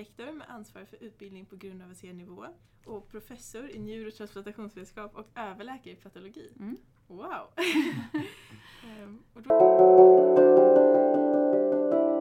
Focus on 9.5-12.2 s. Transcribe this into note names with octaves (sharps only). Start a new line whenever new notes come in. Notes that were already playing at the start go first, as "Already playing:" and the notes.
Already playing: A3 E4 C5
F#3
F#3
F#3
D4
D4 C5
G3
D4
G3
D4
D4
G3
D4
E4 D5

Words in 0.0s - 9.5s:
rektor med ansvar för utbildning på grundavancerad nivå och professor i njur och transplantationsvetenskap och överläkare i patologi. Mm. Wow! Ehm, och då